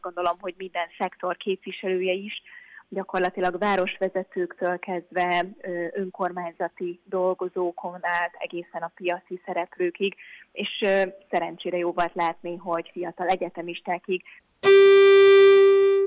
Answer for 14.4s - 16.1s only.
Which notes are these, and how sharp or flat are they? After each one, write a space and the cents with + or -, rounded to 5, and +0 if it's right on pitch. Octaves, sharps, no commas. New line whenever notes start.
G4 +5